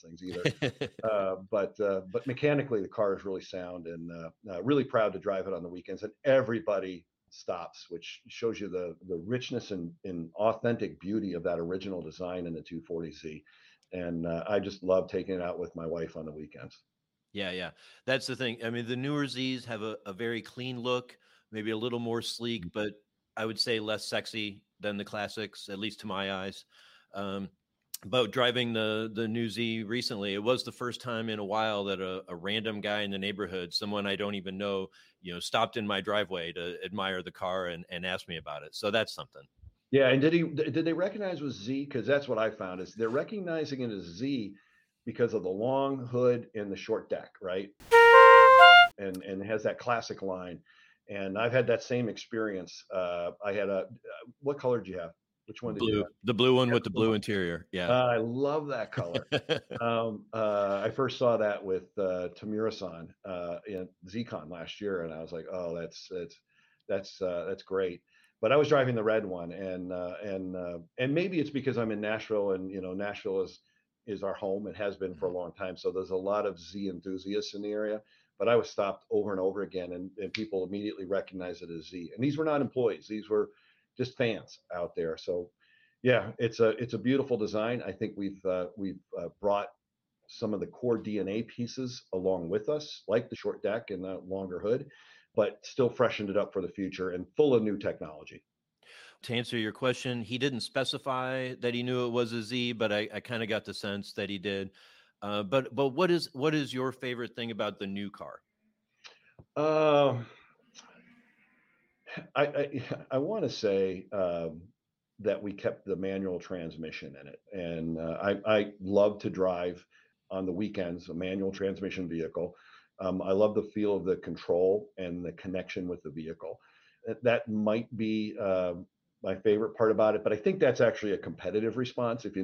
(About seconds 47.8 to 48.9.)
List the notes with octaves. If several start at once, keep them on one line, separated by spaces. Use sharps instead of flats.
A#4
C5
F5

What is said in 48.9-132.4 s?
And and it has that classic line. And I've had that same experience. Uh, I had a what color did you have? Which one? blue. The blue one with the blue interior. Yeah, uh, I love that color. um, uh, I first saw that with uh, Tamura-san uh, in ZCon last year, and I was like, oh, that's that's that's uh, that's great but I was driving the red one, and uh, and uh, and maybe it's because I'm in Nashville, and you know Nashville is is our home. It has been for a mm-hmm. long time, so there's a lot of Z enthusiasts in the area. But I was stopped over and over again, and, and people immediately recognized it as Z. And these were not employees; these were just fans out there. So, yeah, it's a it's a beautiful design. I think we've uh, we've uh, brought some of the core DNA pieces along with us, like the short deck and the longer hood but still freshened it up for the future and full of new technology. To answer your question, he didn't specify that he knew it was a Z, but I, I kind of got the sense that he did. Uh, but but what is what is your favorite thing about the new car? Uh, I I, I want to say um, that we kept the manual transmission in it, and uh, I I love to drive on the weekends a manual transmission vehicle. Um, I love the feel of the control and the connection with the vehicle. That might be uh, my favorite part about it, but I think that's actually a competitive response, if you